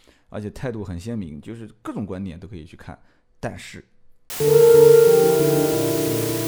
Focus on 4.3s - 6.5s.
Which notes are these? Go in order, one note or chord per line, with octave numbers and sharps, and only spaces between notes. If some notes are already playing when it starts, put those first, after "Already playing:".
D3 A4
A#4
A4
A#4
A4
D3 A#4
A4
F3 G4
E4
D3 D#4
D4
F4
A#2 E4
A#2
E4